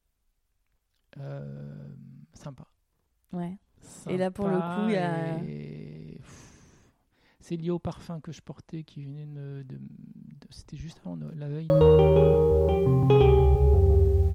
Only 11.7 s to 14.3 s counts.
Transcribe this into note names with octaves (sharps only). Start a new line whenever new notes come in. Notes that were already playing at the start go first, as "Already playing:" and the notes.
Already playing: D#3 C#5
D#2 A#4
D#2 G4
D#3 G#4
D#3
D#2
F3 G4
C3
C3
G#4
C#2 G4
C#2
C#2
F2
F2
F2